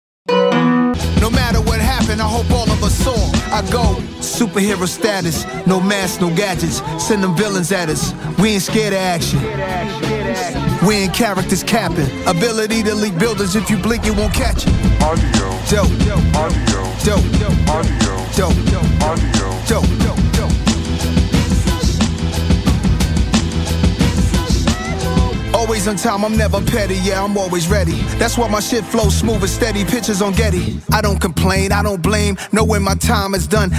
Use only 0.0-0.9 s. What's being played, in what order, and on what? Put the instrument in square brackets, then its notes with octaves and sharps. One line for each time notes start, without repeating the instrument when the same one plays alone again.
[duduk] F#3 [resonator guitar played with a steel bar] B4
[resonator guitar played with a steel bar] E3 [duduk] B3